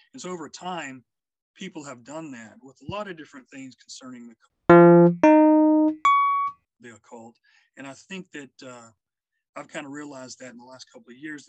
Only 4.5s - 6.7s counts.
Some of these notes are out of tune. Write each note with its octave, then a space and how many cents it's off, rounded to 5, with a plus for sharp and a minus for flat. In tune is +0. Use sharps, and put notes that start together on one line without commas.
F3 -25
D#4 -15
C#6 +25